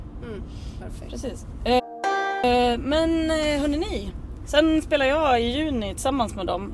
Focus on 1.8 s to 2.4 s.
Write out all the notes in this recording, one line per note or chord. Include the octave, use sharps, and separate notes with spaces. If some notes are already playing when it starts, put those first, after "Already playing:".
Already playing: D#3 A#3
G4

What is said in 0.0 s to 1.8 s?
Mm, perfekt. Precis.